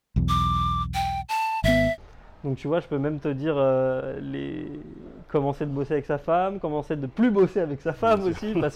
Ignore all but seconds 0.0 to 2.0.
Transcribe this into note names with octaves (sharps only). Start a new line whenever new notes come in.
B1 E2
D6
G5
A5
G#1 B3 E5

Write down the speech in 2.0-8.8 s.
Donc tu vois, je peux même te dire les commencer de bosser avec sa femme, commencer de plus bosser avec sa femme aussi parce